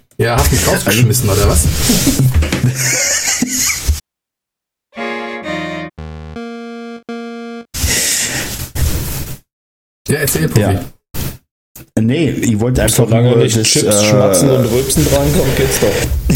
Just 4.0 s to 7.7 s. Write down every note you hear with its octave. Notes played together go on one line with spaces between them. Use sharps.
A#3 F4 G#4 C#5 D5
E2 F#3 D#4 F4 D5 D#5
D#2
A#3
A#3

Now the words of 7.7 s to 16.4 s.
ja, erzähl, Profi. Ja. Nee, ich wollte einfach Solange nur nicht das, Chips, äh, Schmatzen und Rülpsen drankommen, geht's doch.